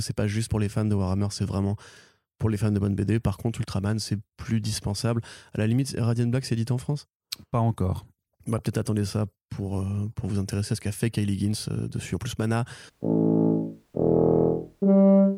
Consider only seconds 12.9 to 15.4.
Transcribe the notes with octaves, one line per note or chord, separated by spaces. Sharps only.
A1
E1
G3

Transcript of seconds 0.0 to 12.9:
c'est pas juste pour les fans de Warhammer, c'est vraiment pour les fans de bonne BD. Par contre, Ultraman, c'est plus dispensable. À la limite, Radiant Black, c'est édité en France? Pas encore. bah, Peut-être attendez ça pour, euh, pour vous intéresser à ce qu'a fait Kylie Higgins euh, dessus. En plus, Mana,